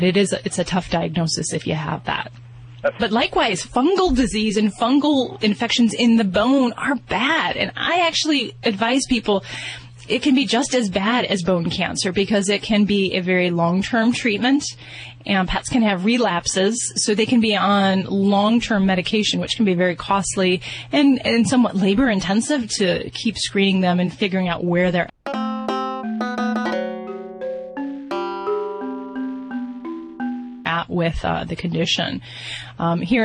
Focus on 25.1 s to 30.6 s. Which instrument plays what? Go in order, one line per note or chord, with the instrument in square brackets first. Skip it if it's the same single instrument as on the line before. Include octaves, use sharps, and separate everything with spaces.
[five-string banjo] C#4
[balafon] A3 [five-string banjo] C4
[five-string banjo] C4 [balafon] G4
[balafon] A3
[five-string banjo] B3
[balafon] A3 [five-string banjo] B3
[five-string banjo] B3
F3
[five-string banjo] F#3 [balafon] C5
[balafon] G4
C5
C#4
[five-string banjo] G3 [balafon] F4
[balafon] G#4
C4
C4
B3
E4
B3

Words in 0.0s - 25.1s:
it is it's a tough diagnosis if you have that. But likewise, fungal disease and fungal infections in the bone are bad. And I actually advise people it can be just as bad as bone cancer because it can be a very long-term treatment and pets can have relapses so they can be on long-term medication which can be very costly and, and somewhat labor intensive to keep screening them and figuring out where they're